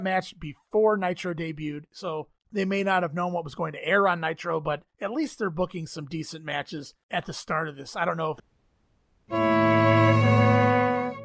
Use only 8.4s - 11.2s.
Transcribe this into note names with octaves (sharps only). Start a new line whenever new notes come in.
D#2 A2 E4 C#5
B3